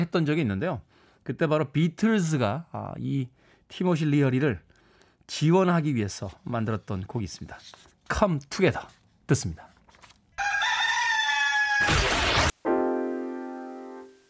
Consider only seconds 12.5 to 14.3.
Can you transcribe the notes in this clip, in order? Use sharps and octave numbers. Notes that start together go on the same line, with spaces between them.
C4 D#4 F4 G4 A4 C5